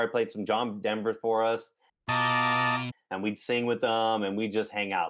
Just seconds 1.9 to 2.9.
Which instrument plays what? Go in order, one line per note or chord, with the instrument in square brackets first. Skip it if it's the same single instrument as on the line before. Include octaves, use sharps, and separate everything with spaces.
[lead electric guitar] B2 [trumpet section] F4 A#5 D6 [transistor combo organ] D#5 A5